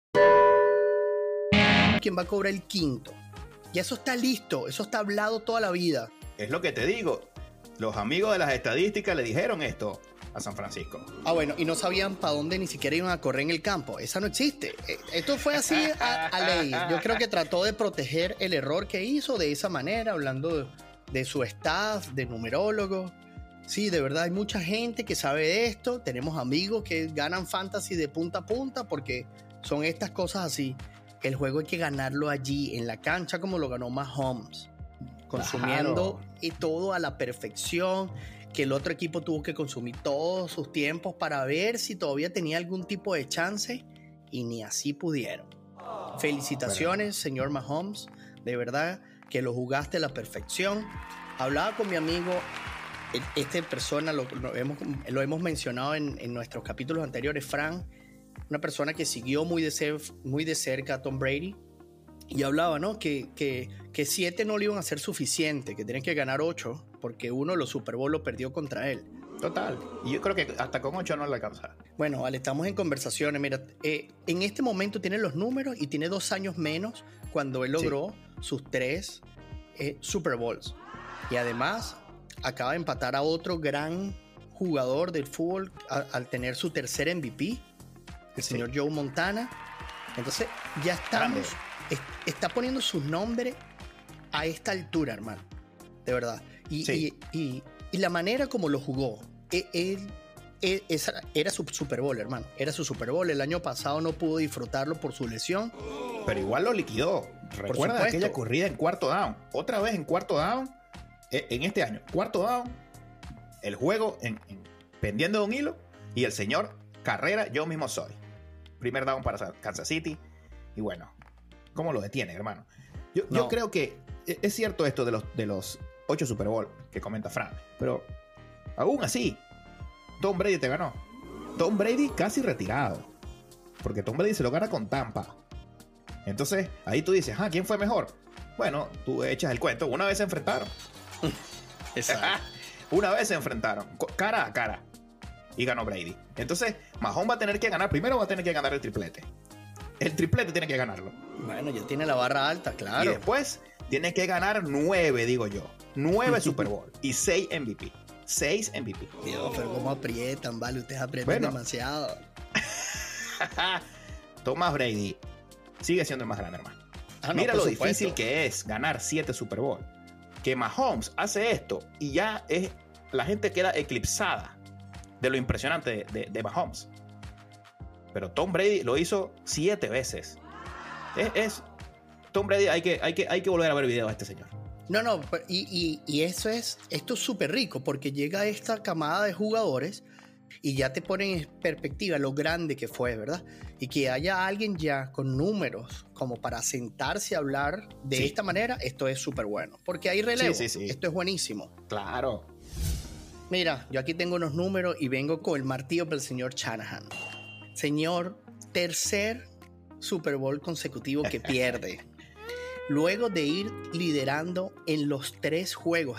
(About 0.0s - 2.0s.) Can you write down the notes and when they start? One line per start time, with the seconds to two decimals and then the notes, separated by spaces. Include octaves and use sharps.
0.15 G#4 B4 D5 A6
1.53 F2 G#3